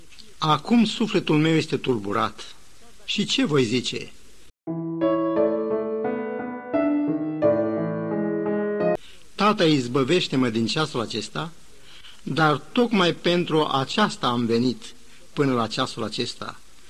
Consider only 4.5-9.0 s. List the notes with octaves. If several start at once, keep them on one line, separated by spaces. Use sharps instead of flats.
E3
E4 C#5
A3 D5
A3
B3
B3
D4 E5
D#3
A2 D5
E3
G#3
G#3
F3 D#5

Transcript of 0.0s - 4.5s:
Acum sufletul meu este tulburat. Și ce voi zice?